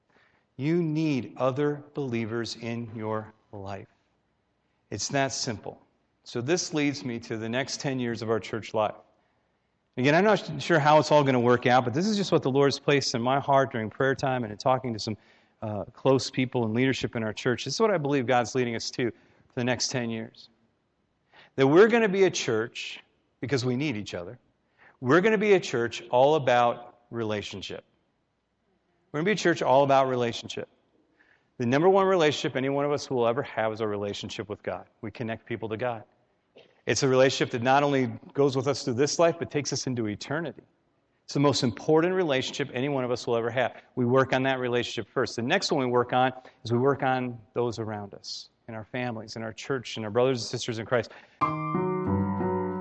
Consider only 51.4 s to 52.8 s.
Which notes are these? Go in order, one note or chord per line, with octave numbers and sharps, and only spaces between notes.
D#3 C6 D6
F#3
G2
F#3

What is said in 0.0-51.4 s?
You need other believers in your life. It's that simple. So, this leads me to the next 10 years of our church life. Again, I'm not sure how it's all going to work out, but this is just what the Lord's placed in my heart during prayer time and in talking to some uh, close people and leadership in our church. This is what I believe God's leading us to for the next 10 years. That we're going to be a church because we need each other. We're going to be a church all about relationship. We're going to be a church all about relationship. The number one relationship any one of us will ever have is a relationship with God. We connect people to God. It's a relationship that not only goes with us through this life, but takes us into eternity. It's the most important relationship any one of us will ever have. We work on that relationship first. The next one we work on is we work on those around us, in our families, in our church, in our brothers and sisters in Christ.